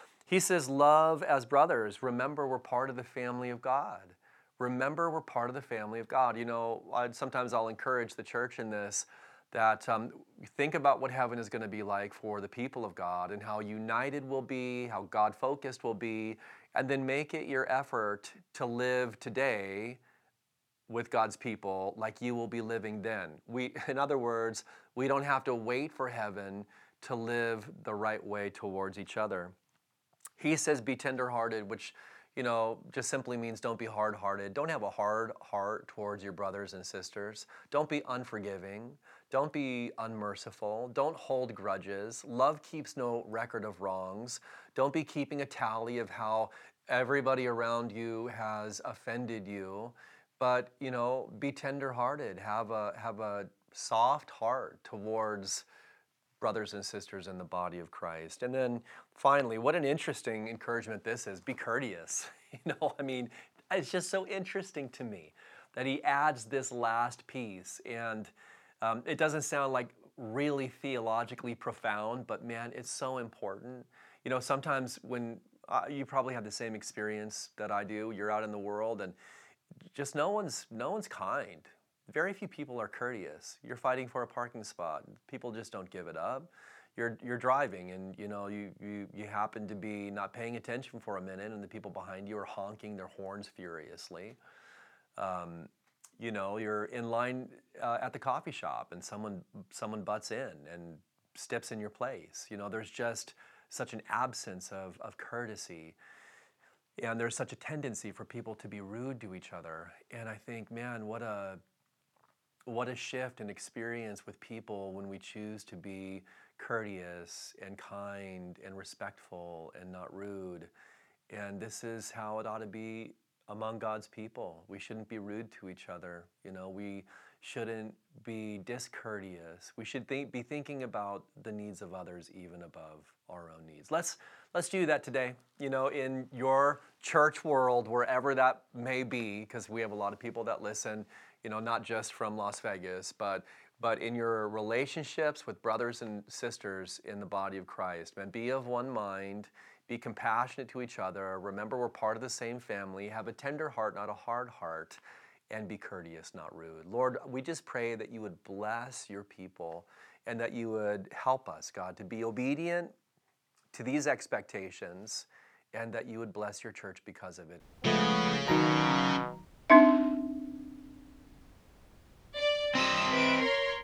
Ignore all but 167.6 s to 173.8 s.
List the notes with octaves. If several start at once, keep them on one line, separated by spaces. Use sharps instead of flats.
C#3 F3 G#3 A3 B3
B2 D#3 F#3 A#5
C4 D4 D#4 E5
D5
C4 D#5 E6
B4 E5 D7
A#4 C#5 C6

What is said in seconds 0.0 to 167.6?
He says, Love as brothers. Remember, we're part of the family of God. remember we're part of the family of God. You know, I'd, sometimes I'll encourage the church in this that um, think about what heaven is going to be like for the people of God and how united we'll be, how God focused we'll be, and then make it your effort to live today with God's people like you will be living then. We, in other words, we don't have to wait for heaven to live the right way towards each other. He says, be tenderhearted, which you know, just simply means don't be hard hearted. Don't have a hard heart towards your brothers and sisters. Don't be unforgiving. Don't be unmerciful. Don't hold grudges. Love keeps no record of wrongs. Don't be keeping a tally of how everybody around you has offended you. But, you know, be tender-hearted. Have a have a soft heart towards brothers and sisters in the body of Christ. And then finally, what an interesting encouragement this is be courteous. You know, I mean, it's just so interesting to me that he adds this last piece. And um, it doesn't sound like really theologically profound, but man, it's so important. You know, sometimes when uh, you probably have the same experience that I do, you're out in the world and just no one's no one's kind very few people are courteous. You're fighting for a parking spot. People just don't give it up. You're, you're driving and you know you, you, you happen to be not paying attention for a minute and the people behind you are honking their horns furiously. Um, you know you're in line uh, at the coffee shop and someone someone butts in and steps in your place. You know there's just such an absence of, of courtesy. And there's such a tendency for people to be rude to each other. And I think, man, what a what a shift in experience with people when we choose to be courteous and kind and respectful and not rude. And this is how it ought to be among God's people. We shouldn't be rude to each other. You know, we shouldn't be discourteous. We should be thinking about the needs of others even above our own needs. Let's let's do that today. You know, in your church world, wherever that may be, because we have a lot of people that listen you know, not just from Las Vegas, but but in your relationships with brothers and sisters in the body of Christ. Man, be of one mind, be compassionate to each other. Remember, we're part of the same family. Have a tender heart, not a hard heart, and be courteous, not rude. Lord, we just pray that you would bless your people and that you would help us, God, to be obedient to these expectations and that you would bless your church because of it.